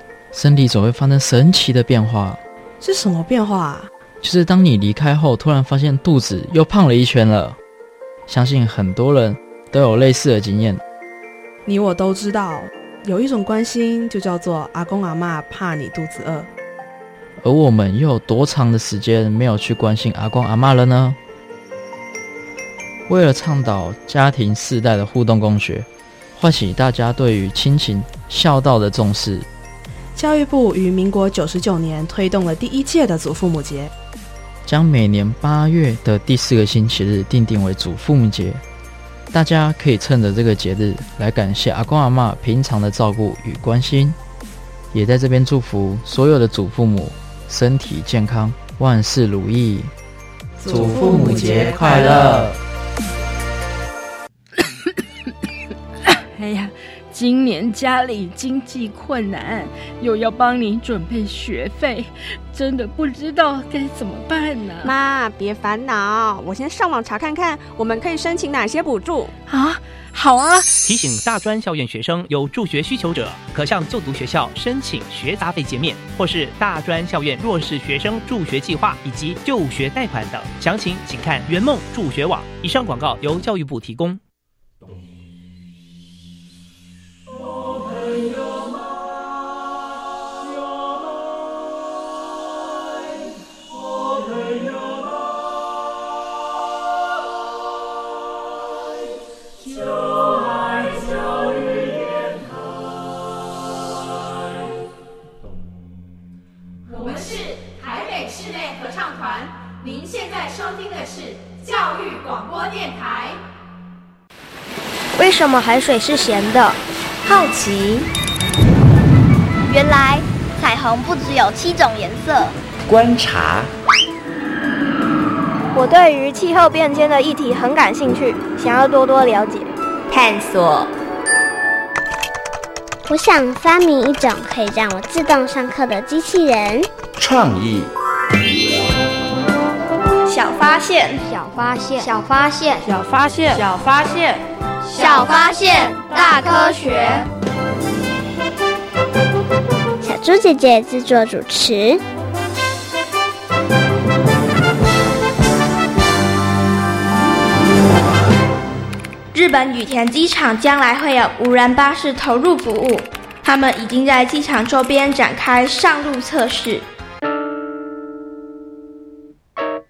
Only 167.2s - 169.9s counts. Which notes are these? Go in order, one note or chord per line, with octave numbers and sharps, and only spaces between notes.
D4 D#4 A4 E6 F6
D#4 A#4 C#5 E5 C#6